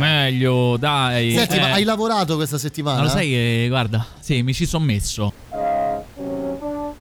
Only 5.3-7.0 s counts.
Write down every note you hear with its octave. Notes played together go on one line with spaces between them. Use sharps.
G#2 C#3 D#5 F5
D#2 C3 F#3 C#4
D4